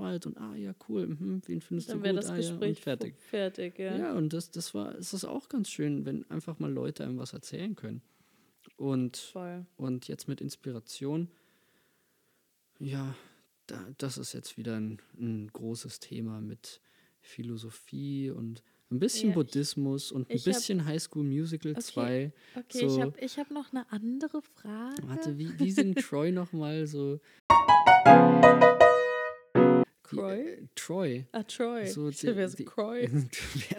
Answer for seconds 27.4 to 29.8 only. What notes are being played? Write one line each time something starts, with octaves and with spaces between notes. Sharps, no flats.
A#5 C#6
G#5 B5
F#5 A#5
C#3 F3 B3 F5 G#5
B4 D#5
B4 D#5
B4 D#5
C#3 F#3 B3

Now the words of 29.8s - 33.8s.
Croy? äh, Troy. Ah, Troy. So ich ist die- Croy?